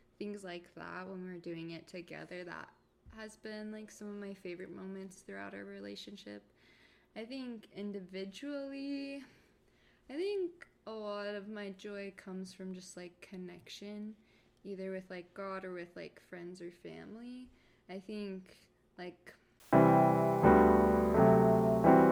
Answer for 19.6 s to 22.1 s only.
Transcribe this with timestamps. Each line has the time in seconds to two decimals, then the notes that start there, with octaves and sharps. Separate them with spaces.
19.73 C3 E3 G3 C4
20.43 D2 D3 G3 B3 F#4
21.14 C3 F#3 A3
21.84 E3 G3 C4 F#4